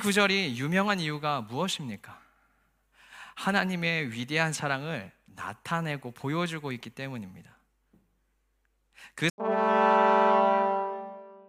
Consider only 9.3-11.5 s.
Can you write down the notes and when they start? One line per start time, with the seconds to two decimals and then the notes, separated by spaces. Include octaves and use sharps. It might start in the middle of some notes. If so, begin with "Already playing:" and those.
9.41 G3 A3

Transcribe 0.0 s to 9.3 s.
구절이 유명한 이유가 무엇입니까? 하나님의 위대한 사랑을 나타내고 보여주고 있기 때문입니다. 그